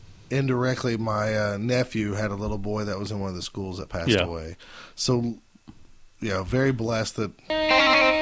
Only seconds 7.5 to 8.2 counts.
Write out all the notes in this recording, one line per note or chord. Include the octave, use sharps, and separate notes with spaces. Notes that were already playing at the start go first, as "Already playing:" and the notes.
Already playing: D#4
C4
C#4
C4
C#4
C4